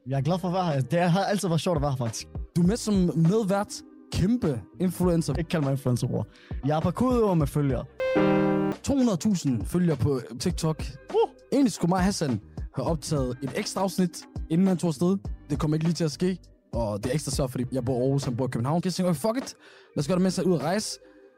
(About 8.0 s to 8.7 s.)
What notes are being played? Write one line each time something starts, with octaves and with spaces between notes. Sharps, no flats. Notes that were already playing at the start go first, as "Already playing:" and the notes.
Already playing: C5
D#3 G3